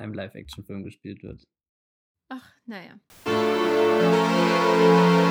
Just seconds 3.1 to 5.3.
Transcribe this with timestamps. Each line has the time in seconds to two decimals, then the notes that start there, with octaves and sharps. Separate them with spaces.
3.26 A2 F#3 A3 D4 F4 A4
3.62 A2 F#3 A3 D4 F4 A4
4.00 F3 A3 C#4 A4
4.12 A#4
4.25 C5
4.37 F3 A3 C#4 B4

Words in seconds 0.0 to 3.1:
einem Live-Action-Film gespielt wird. Ach, naja,